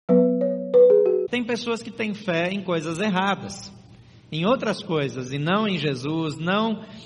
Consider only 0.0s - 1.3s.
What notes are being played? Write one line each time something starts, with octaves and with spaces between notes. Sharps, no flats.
F#3 B3 B4
C#5
B4
G#4
F#4